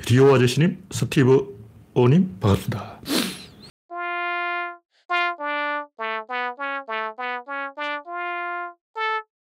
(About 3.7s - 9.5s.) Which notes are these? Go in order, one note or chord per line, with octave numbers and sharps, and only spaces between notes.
F4
F4
D4
A3
B3
C#4
A3
B3
C#4
D4
F4
A4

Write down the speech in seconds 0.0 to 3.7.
리오 아저씨님, 스티브 오님 반갑습니다.